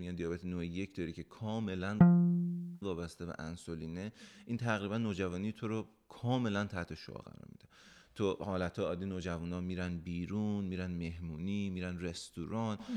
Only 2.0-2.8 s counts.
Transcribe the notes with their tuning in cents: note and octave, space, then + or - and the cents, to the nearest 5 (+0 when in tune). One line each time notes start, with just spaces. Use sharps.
F3 -5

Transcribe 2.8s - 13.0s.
وابسته به انسولینه این تقریبا نوجوانی تو رو کاملا تحت شعاع قرار میده. تو حالت عادی نوجوانا میرن بیرون میرن مهمونی میرن رستوران.